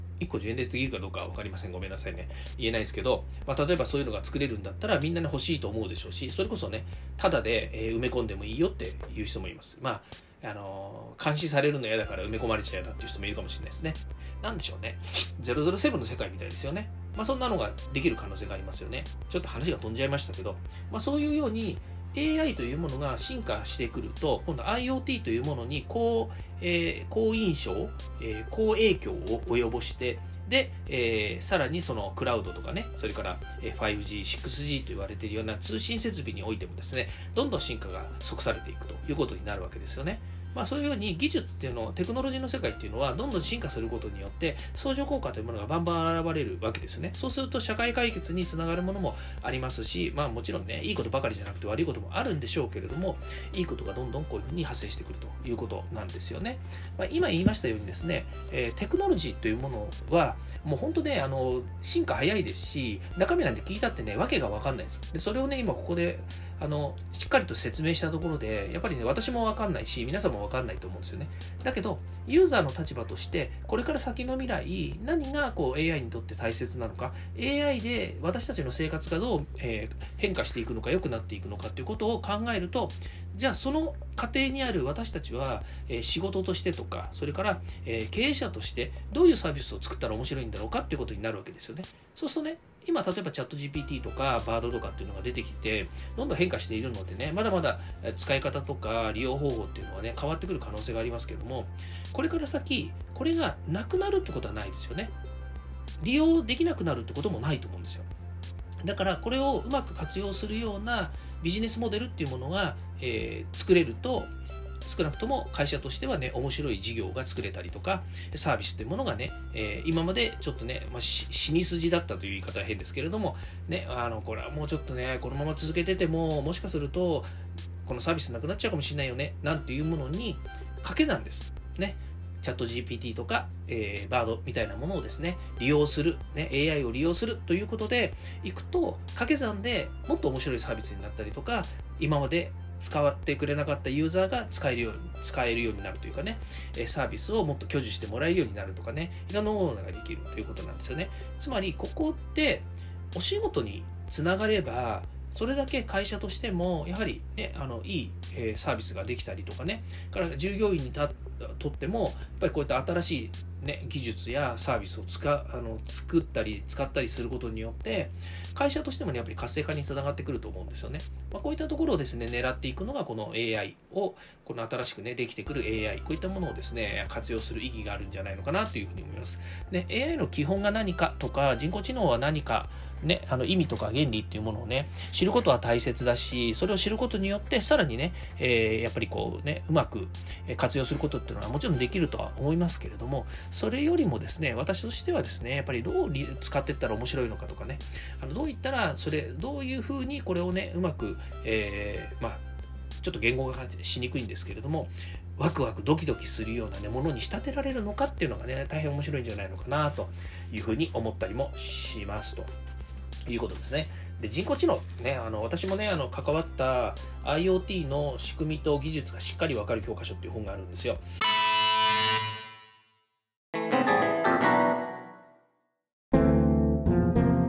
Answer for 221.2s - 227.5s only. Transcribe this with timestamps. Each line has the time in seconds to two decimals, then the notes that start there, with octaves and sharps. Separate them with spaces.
221.22 A4 B5
223.54 E3 A3
223.71 G#2 C#3 B3 C4
223.87 A1 G3 G#4 A5
224.02 E3
224.24 F2 A#2 G4 A4
224.41 B1 E3 D4 F#4 B4 A#5
226.13 D2 E3 A3 C4
226.86 E2 A#2 F3
227.16 E2 C3 F3 A#3